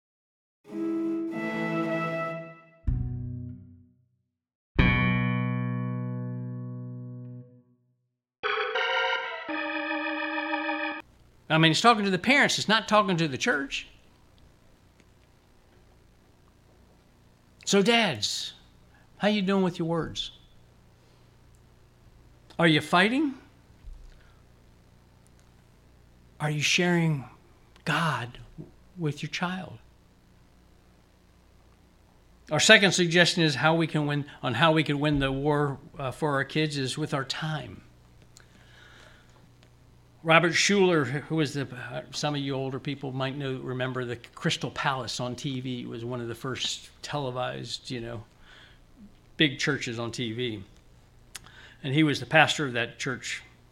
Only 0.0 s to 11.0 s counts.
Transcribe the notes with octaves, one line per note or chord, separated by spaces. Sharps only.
G#3 E4
E3 A3 E5
E5
F#2 B2
B2 F#3
G#4 A4 B4 G5 C#6
A#4 C5 F#5 A#5 B5
E5
D#4 D5 G#5